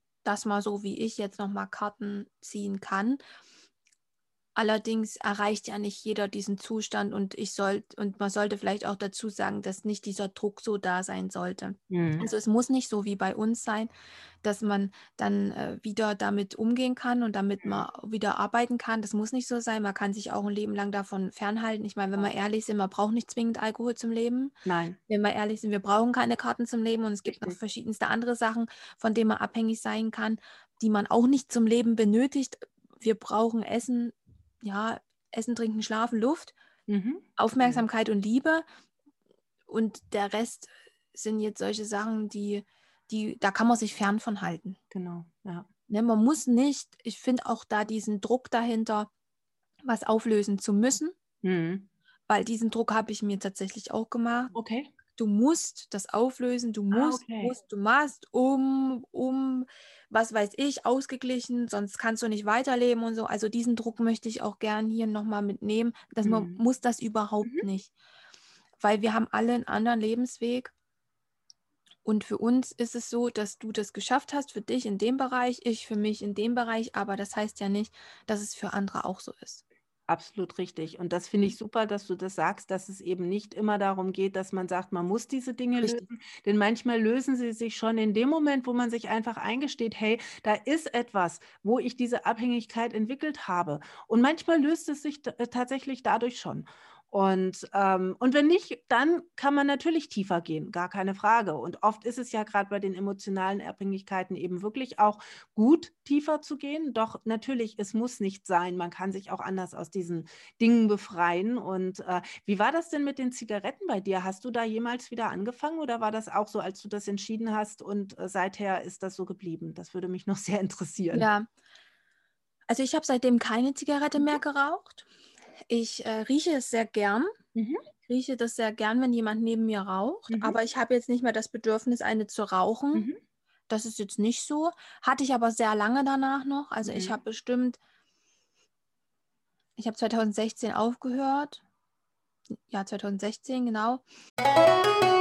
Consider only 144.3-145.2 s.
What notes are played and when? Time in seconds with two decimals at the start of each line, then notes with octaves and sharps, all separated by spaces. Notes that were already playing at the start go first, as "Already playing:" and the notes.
144.38 B3
144.45 C#4
144.56 E4
144.67 F#4
144.84 G#4
145.02 F#4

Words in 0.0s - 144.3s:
dass man so wie ich jetzt nochmal Karten ziehen kann. Allerdings erreicht ja nicht jeder diesen Zustand und ich sollte, und man sollte vielleicht auch dazu sagen, dass nicht dieser Druck so da sein sollte. Mhm. Also es muss nicht so wie bei uns sein, dass man dann äh, wieder damit umgehen kann und damit man wieder arbeiten kann. Das muss nicht so sein. Man kann sich auch ein Leben lang davon fernhalten. Ich meine, wenn wir ehrlich sind, man braucht nicht zwingend Alkohol zum Leben. Nein. Wenn wir ehrlich sind, wir brauchen keine Karten zum Leben und es gibt Richtig. noch verschiedenste andere Sachen, von denen man abhängig sein kann die man auch nicht zum Leben benötigt. Wir brauchen Essen, ja, Essen, Trinken, Schlafen, Luft, mhm. Aufmerksamkeit und Liebe. Und der Rest sind jetzt solche Sachen, die, die, da kann man sich fern von halten. Genau, ja. Ne, man muss nicht, ich finde auch da diesen Druck dahinter, was auflösen zu müssen, mhm. weil diesen Druck habe ich mir tatsächlich auch gemacht. Okay. Du musst das auflösen, du ah, musst, ah, okay. musst, du machst, um, um, was weiß ich, ausgeglichen, sonst kannst du nicht weiterleben und so. Also diesen Druck möchte ich auch gern hier nochmal mitnehmen, dass mhm. man muss das überhaupt mhm. nicht. Weil wir haben alle einen anderen Lebensweg und für uns ist es so, dass du das geschafft hast, für dich in dem Bereich, ich für mich in dem Bereich, aber das heißt ja nicht, dass es für andere auch so ist. Absolut richtig. Und das finde ich super, dass du das sagst, dass es eben nicht immer darum geht, dass man sagt, man muss diese Dinge richtig. lösen. Denn manchmal lösen sie sich schon in dem Moment, wo man sich einfach eingesteht, hey, da ist etwas, wo ich diese Abhängigkeit entwickelt habe. Und manchmal löst es sich tatsächlich dadurch schon. Und, ähm, und wenn nicht, dann kann man natürlich tiefer gehen, gar keine Frage. Und oft ist es ja gerade bei den emotionalen Abhängigkeiten eben wirklich auch gut, tiefer zu gehen. Doch natürlich, es muss nicht sein. Man kann sich auch anders aus diesen Dingen befreien. Und äh, wie war das denn mit den Zigaretten bei dir? Hast du da jemals wieder angefangen oder war das auch so, als du das entschieden hast und äh, seither ist das so geblieben? Das würde mich noch sehr interessieren. Ja. Also ich habe seitdem keine Zigarette mehr geraucht. Ich äh, rieche es sehr gern. Mhm. rieche das sehr gern, wenn jemand neben mir raucht. Mhm. Aber ich habe jetzt nicht mehr das Bedürfnis, eine zu rauchen. Mhm. Das ist jetzt nicht so. Hatte ich aber sehr lange danach noch. Also ich mhm. habe bestimmt, ich habe 2016 aufgehört. Ja, 2016, genau.